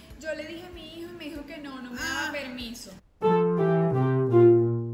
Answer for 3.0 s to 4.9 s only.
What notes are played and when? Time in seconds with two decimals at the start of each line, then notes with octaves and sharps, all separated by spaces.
3.22 F3 A4
3.58 E3 G4
3.94 C3 G4
4.31 A#2 F4